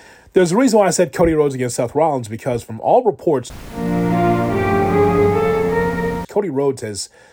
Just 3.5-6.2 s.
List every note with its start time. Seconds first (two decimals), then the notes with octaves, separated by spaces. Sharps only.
3.72 A#2 F3 A#3 D4
4.12 F4
4.51 G2 D3 F3 A3 C#4 G4
4.91 G#4
5.32 F2 C#3 F3 A#3 A4
5.72 A#4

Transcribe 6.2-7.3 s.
Cody Rhodes has